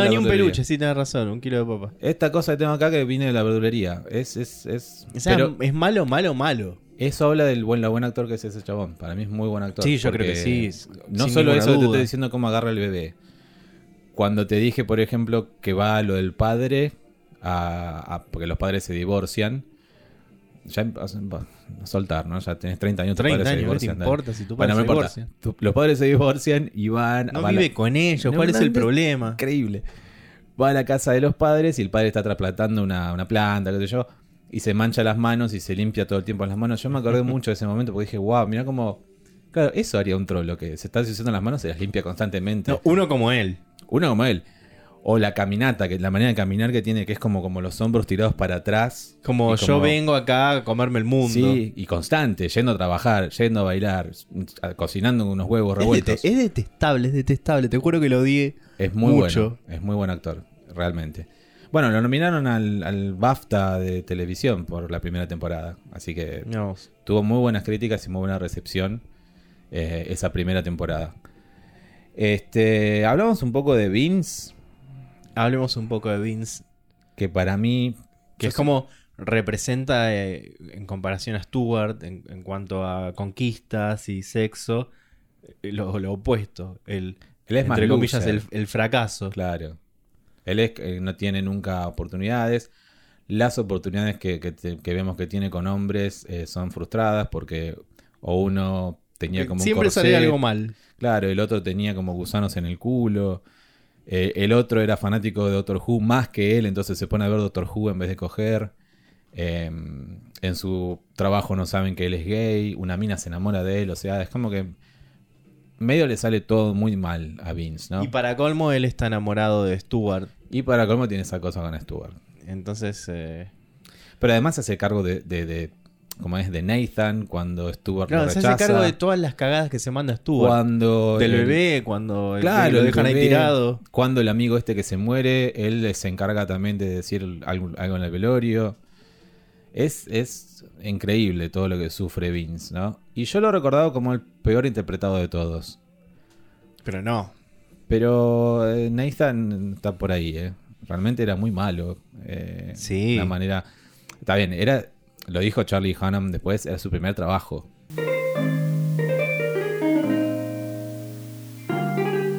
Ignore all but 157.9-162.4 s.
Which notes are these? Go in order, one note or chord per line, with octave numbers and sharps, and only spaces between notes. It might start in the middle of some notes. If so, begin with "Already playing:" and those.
Already playing: D#3
A#4
C5
D#3 G#3 C4 D5
A#4
C5
D5
A#4
G4
G#4
D#4
D4
A#2 G#3 C4
D#4
D3 G3 A#3 F4
G4
G#4
G4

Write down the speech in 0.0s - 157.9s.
No, la ni un peluche, sí tenés razón, un kilo de papa. Esta cosa que tengo acá que viene de la verdulería. Es, es, es. O sea, pero es malo, malo, malo. eso habla del buen, lo buen actor que es ese chabón. Para mí es muy buen actor. Sí, yo creo que sí, No solo eso que te estoy diciendo cómo agarra el bebé. Cuando te dije, por ejemplo, que va a lo del padre, a, a- porque los padres se divorcian. Ya em- a soltar, ¿no? Ya tenés 30 años, tus 30 padres se años, ¿qué te divorcian. dale. importa si tu Bueno, padre no se importa. divorcia? Tu- los padres se divorcian y van. No a- vive con ellos, No, ¿cuál es no, el no, problema? Increíble. Va a la casa de los padres y el padre está trasplantando una, una planta, qué sé yo, y se mancha las manos y se limpia todo el tiempo las manos. Yo me acordé mucho de ese momento porque dije, wow, mira cómo. Claro, eso haría un trolo que se está ensuciando las manos, se las limpia constantemente. No, uno como él. Uno como él. O la caminata, que la manera de caminar que tiene, que es como, como los hombros tirados para atrás. Como, yo vengo acá a comerme el mundo. Sí, y constante, yendo a trabajar, yendo a bailar, a- cocinando unos huevos es, revueltos. es detestable, es detestable. Te juro que lo odié. Es muy Mucho. bueno. Es muy buen actor, realmente. Bueno, lo nominaron al, al BAFTA de televisión por la primera temporada. Así que No, tuvo muy buenas críticas y muy buena recepción eh, esa primera temporada. Este, hablamos un poco de Vince, hablemos un poco de Vince. que para mí. Que es como representa eh, en comparación a Stuart en, en cuanto a conquistas y sexo eh, lo, lo opuesto. El, Él es más entre comillas, loser. el, el fracaso. Claro. Él es, que no tiene nunca oportunidades. Las oportunidades que, que te- que vemos que tiene con hombres eh, son frustradas porque o uno tenía como Siempre corset, algo mal. Claro, el otro tenía como gusanos en el culo. Eh, el otro era fanático de Doctor Who más que él, entonces se pone a ver Doctor Who en vez de coger. eh, en su trabajo no saben que él es gay. Una mina se enamora de él. O sea, es como que medio le sale todo muy mal a Vince, ¿no? Y para colmo, él está enamorado de Stuart. Y para colmo tiene esa cosa con Stuart. Entonces, eh, Pero además se hace cargo de, de, de- como es, de Nathan cuando Stuart claro, lo se hace cargo de todas las cagadas que se manda Stuart. cuando Del el- bebé, cuando el- Claro, lo dejan ahí tirado. Cuando el amigo este que se muere, él se encarga también de decir algo, algo en el velorio. Es, es increíble todo lo que sufre Vince, ¿no? Y yo lo he recordado como el peor interpretado de todos. Pero no. Pero eh, Nathan está por ahí, ¿eh? Realmente era muy malo. eh, Sí. Una manera. Está bien, era. Lo dijo Charlie Hunnam después, era su primer trabajo.